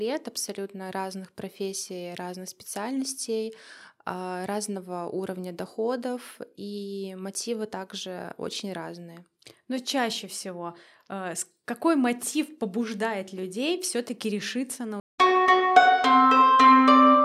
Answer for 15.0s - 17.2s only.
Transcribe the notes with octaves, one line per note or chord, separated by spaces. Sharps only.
F#4
F#4
F#5
C4
C5
C4
D5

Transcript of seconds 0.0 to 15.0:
лет, абсолютно разных профессий, разных специальностей, а, разного уровня доходов, и мотивы также очень разные. Но чаще всего э, какой мотив побуждает людей все-таки решиться на